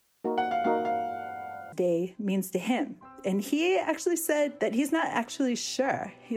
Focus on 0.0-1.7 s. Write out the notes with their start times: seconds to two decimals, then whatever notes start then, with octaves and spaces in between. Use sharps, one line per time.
0.24 A#3 D#4 F#4 A#4
0.38 F#5
0.51 F5
0.64 A#3 D#4 F#4 A#4 F5
0.85 F5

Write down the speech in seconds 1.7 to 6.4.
Day means to him. And he actually said that he's not actually sure. He